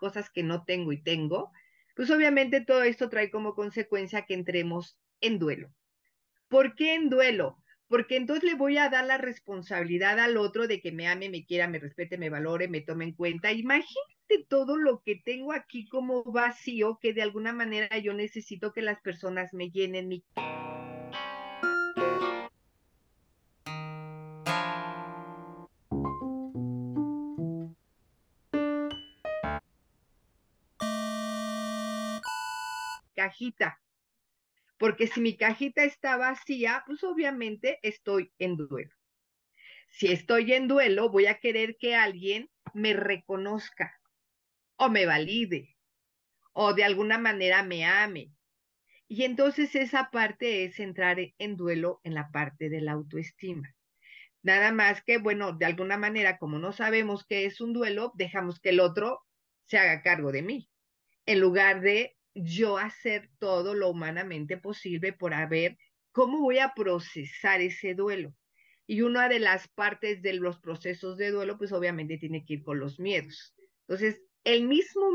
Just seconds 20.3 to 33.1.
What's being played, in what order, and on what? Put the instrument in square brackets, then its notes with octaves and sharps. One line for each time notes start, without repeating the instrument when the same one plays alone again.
[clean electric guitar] F#2 B2 D#3 [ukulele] A#5
[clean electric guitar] G3 C4 C#4
[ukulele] F4 [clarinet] F6
[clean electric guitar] A#2 D#3 [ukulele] F4 C5 [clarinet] F#4
[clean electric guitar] G3 A#3 D4 [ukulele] F4
[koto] D#3
E3 F3 D4 E4 A#4 C#5
[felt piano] C#2
C6
C4
B2
D4
E3
[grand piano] D4
F#7
D#5
D2
[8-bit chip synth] A3 D#5 D6
A5 B5 F#6